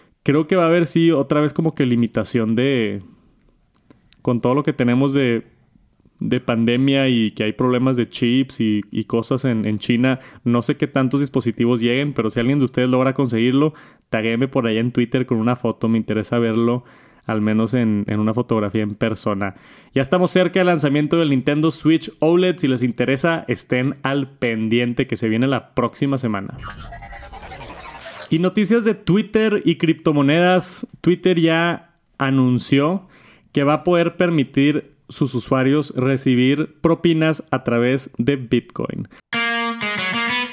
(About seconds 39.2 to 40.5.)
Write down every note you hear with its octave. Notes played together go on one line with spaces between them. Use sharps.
A#3
G#3
F#3
A#3
B3